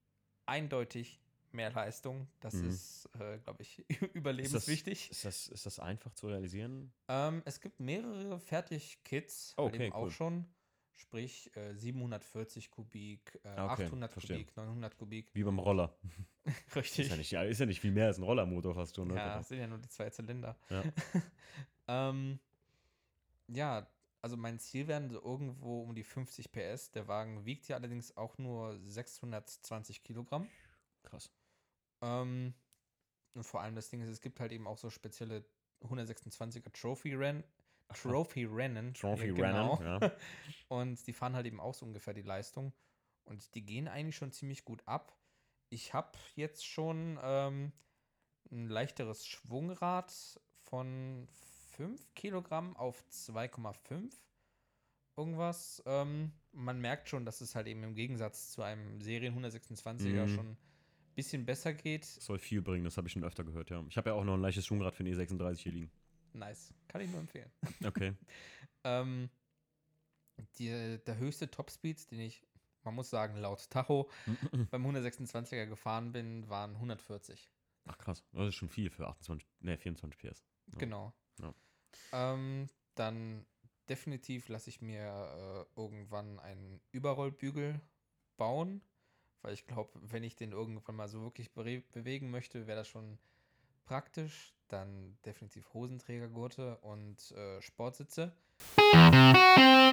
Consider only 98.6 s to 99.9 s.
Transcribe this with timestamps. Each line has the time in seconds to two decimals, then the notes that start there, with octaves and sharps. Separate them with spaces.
98.78 G#4
98.93 E2
99.13 C3
99.34 F#4
99.57 C4